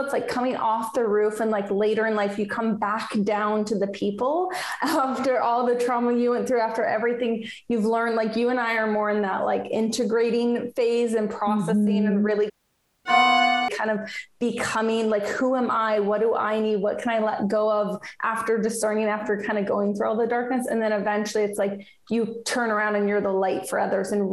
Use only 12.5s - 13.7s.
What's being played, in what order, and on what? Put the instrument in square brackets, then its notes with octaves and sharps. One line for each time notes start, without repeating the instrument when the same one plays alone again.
[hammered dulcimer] A#3 B3 F4 [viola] F#5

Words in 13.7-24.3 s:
kind of becoming like, who am I? What do I need? What can I let go of after discerning, after kind of going through all the darkness? And then eventually it's like you turn around and you're the light for others and